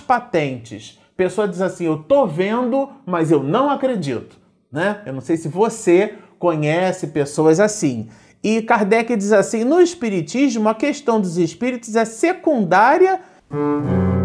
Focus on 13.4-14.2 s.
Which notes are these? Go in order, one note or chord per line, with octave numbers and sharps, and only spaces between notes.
D3
F#2 C3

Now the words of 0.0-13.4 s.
patentes. A pessoa diz assim: Eu tô vendo, mas eu não acredito. Né? Eu não sei se você conhece pessoas assim. E Kardec diz assim: no Espiritismo, a questão dos espíritos é secundária